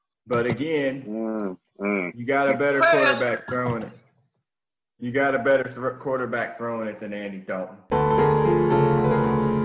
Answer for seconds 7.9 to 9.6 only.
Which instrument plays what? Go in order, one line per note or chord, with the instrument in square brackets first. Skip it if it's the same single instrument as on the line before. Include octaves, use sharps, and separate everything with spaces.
[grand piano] D2 A4 B4
A4
D2 G#4 A#4
F3 G#4
C#3 A4
D2
B4
G#4 A#4
D2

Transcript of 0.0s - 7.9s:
But again, Mm, mm. You got a better quarterback throwing it. You got a better th- quarterback throwing it than Andy Dalton.